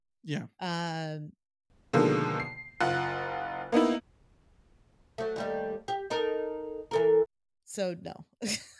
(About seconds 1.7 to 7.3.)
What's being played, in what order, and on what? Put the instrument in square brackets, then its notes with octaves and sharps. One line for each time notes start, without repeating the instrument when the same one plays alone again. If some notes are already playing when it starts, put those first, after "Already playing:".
[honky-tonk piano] B2 D3 D#3 F3 G#3 A#3
C7
F#1 F4 F#5 F#6
A#3 B3 D#4 E4
[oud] F#3 A3
D#2 G3 A3
G4
D#4 A4 A#4
E3 A4 A#4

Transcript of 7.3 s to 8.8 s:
so no, no,